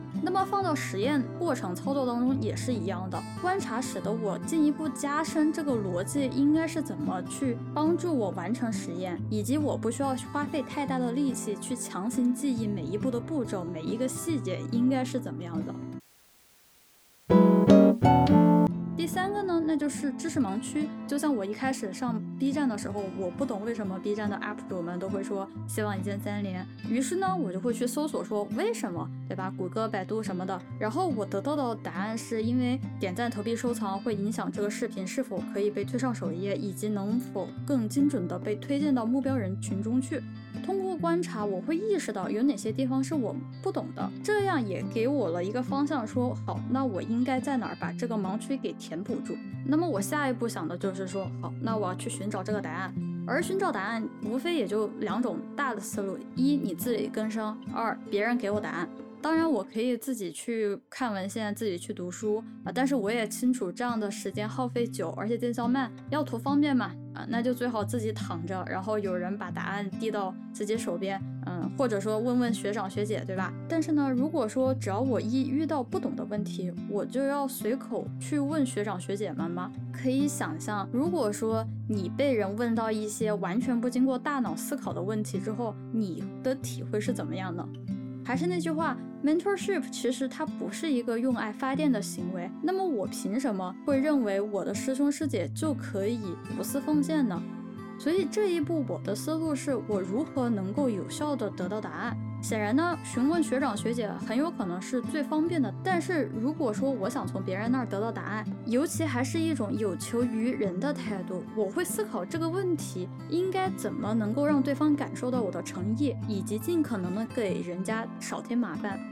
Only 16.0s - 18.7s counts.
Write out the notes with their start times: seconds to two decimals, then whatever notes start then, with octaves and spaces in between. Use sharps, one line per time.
17.30 F#3 G#3 E4 B4
17.67 G3 A#3 C#4 G#4 C5 D#5
18.01 E2 B2 C#4 E4 F#5 A5
18.29 F3 A3 A#3 C#4 D4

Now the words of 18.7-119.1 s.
第三个呢，那就是知识盲区。就像我一开始上 B 站的时候，我不懂为什么 B 站的 UP 主们都会说希望一键三连，于是呢，我就会去搜索说为什么，对吧？谷歌、百度什么的。然后我得到的答案是因为点赞、投币、收藏会影响这个视频是否可以被推上首页，以及能否更精准的被推荐到目标人群中去。通过观察，我会意识到有哪些地方是我不懂的，这样也给我了一个方向，说好，那我应该在哪儿把这个盲区给填补住。那么我下一步想的就是说，好，那我要去寻找这个答案。而寻找答案，无非也就两种大的思路：一，你自己跟生；二，别人给我答案。当然，我可以自己去看文献，自己去读书啊，但是我也清楚这样的时间耗费久，而且见效慢，要图方便嘛啊，那就最好自己躺着，然后有人把答案递到自己手边，嗯，或者说问问学长学姐，对吧？但是呢，如果说只要我一遇到不懂的问题，我就要随口去问学长学姐们吗？可以想象，如果说你被人问到一些完全不经过大脑思考的问题之后，你的体会是怎么样的？还是那句话，mentorship 其实它不是一个用爱发电的行为。那么我凭什么会认为我的师兄师姐就可以无私奉献呢？所以这一步我的思路是我如何能够有效的得到答案。显然呢，询问学长学姐很有可能是最方便的。但是如果说我想从别人那儿得到答案，尤其还是一种有求于人的态度，我会思考这个问题应该怎么能够让对方感受到我的诚意，以及尽可能的给人家少添麻烦。